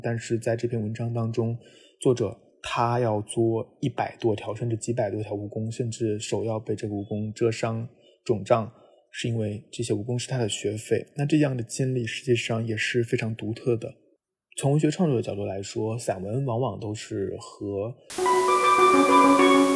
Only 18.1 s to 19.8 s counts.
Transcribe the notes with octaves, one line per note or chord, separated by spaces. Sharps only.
F#4
B5
F#4
B4 D6
B4 D6
F#4 D6
C#4 D6
B4 D6
C#4 D6
F#4 C#6
C#4